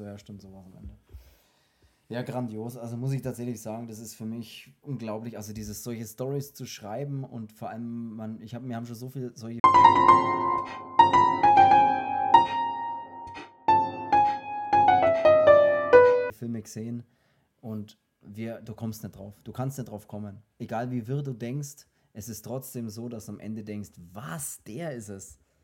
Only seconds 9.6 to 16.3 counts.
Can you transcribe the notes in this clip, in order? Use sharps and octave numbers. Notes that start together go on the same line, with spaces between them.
C6
B5
A#5
B5
C6
A#5
B5
G#5
G5
G#5
A#5
A5
G#5
G#5
F#5
E5
D#5
D5
B4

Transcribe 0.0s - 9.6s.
so, ja, stimmt sowas am Ende. Ja, grandios. Also muss ich tatsächlich sagen, das ist für mich unglaublich. Also dieses solche Stories zu schreiben und vor allem, man, ich hab, wir haben schon so viele solche